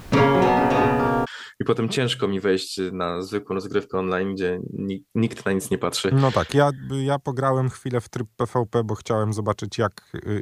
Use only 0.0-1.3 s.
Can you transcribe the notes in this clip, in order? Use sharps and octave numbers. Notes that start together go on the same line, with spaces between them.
C#3 A#3 C#4
F#3
B2 B3
C#3
B2 B3
C#3
A#3